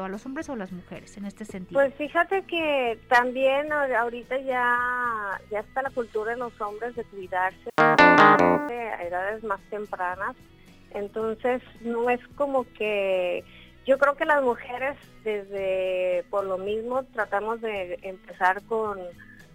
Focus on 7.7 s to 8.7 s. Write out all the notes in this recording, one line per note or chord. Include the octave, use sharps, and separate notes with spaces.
D#3 A#3
F2 D4
D#3 G#3
F2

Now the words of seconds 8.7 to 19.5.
a edades más tempranas. Entonces no es como que yo creo que las mujeres desde por lo mismo tratamos de empezar con,